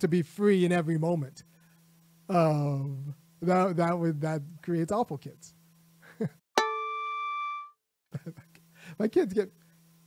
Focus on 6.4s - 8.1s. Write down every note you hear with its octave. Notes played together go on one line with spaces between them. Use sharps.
A4 D6